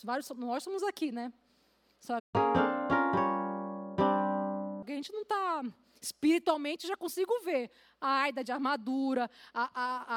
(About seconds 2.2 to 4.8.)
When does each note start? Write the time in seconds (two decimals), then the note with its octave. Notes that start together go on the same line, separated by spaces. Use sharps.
2.35 A#3 C#4 G#4
2.55 C4 D4 A4 F5
2.90 C#4 F4 A#4
3.13 G3 C#5
3.98 G3 C4 D4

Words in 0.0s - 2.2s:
vários, nós somos aqui, né? Só